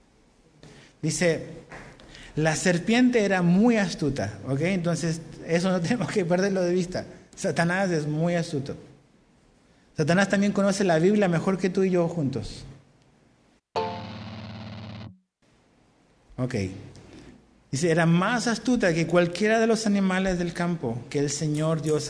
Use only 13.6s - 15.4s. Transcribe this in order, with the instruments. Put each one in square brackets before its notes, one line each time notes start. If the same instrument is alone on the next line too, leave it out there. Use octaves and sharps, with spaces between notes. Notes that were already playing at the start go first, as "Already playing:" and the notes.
[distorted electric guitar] F#2 A2 [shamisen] F3 F4 A4